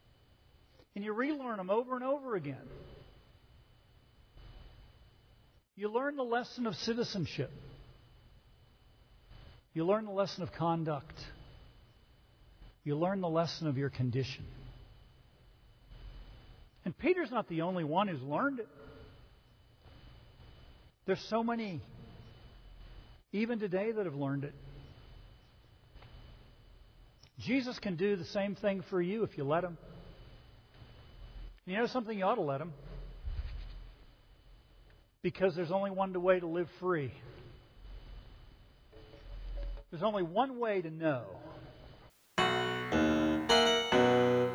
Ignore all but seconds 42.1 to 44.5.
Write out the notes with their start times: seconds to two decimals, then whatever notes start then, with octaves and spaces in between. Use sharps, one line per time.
42.38 B1 F#4
42.92 D#2
43.49 A#3 E5 F#5 G#5 C6
43.65 F#5
43.92 F#2 B2